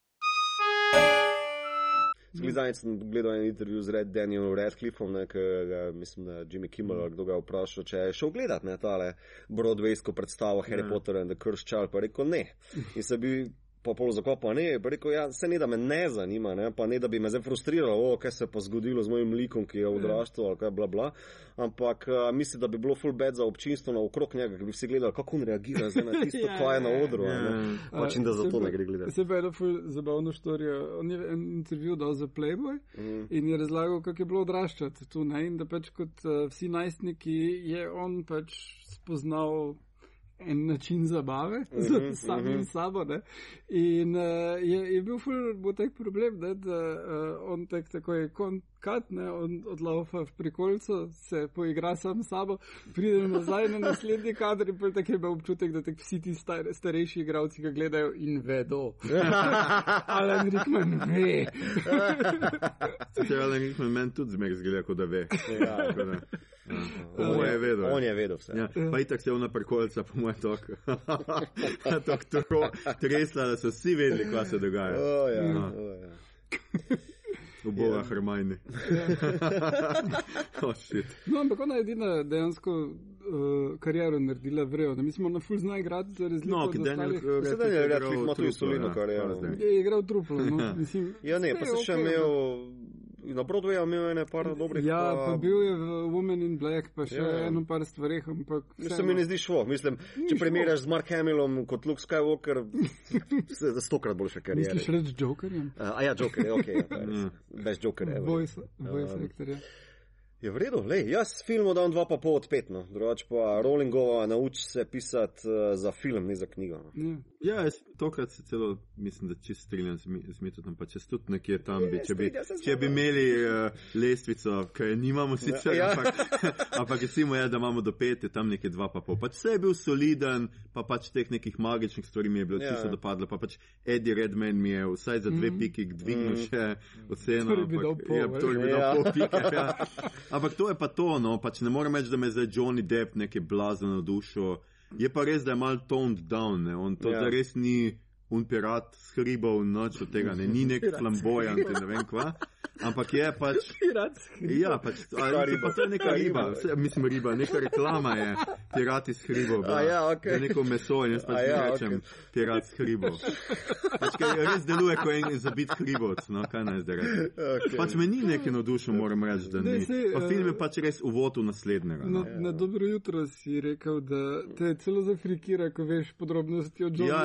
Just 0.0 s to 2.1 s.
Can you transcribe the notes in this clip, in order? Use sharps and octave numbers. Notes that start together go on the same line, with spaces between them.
D#6
G#4
D4
E6